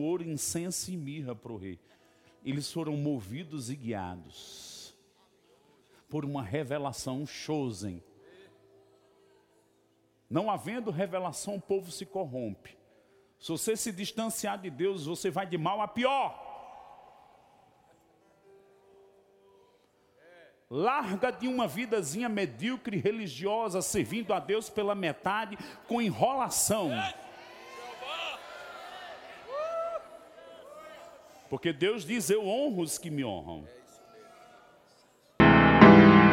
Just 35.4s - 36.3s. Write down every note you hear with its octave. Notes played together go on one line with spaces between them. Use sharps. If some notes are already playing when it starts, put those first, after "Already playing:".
Already playing: D2 C3 E3 G#3
G#2 E3 G3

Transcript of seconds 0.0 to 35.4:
ouro, incenso e mirra para o rei. Eles foram movidos e guiados por uma revelação, chosen. Não havendo revelação, o povo se corrompe. Se você se distanciar de Deus, você vai de mal a pior. Larga de uma vidazinha medíocre religiosa, servindo a Deus pela metade, com enrolação. Porque Deus diz: Eu honro os que me honram.